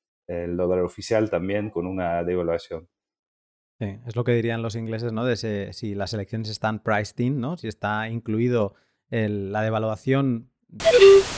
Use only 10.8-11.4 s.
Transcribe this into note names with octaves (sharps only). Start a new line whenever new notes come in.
E5
B4
G4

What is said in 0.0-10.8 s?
el dólar oficial también con una devaluación. Sí, es lo que dirían los ingleses, ¿no? De si las elecciones están priced in, ¿no? Si está incluido la devaluación